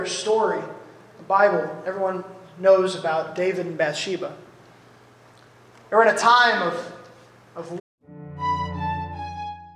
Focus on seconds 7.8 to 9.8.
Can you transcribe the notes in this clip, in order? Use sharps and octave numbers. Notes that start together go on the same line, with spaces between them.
F2 D3 F3
B5
A5
G#5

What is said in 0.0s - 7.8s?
or story, the Bible, everyone knows about David and Bathsheba. They were in a time of, of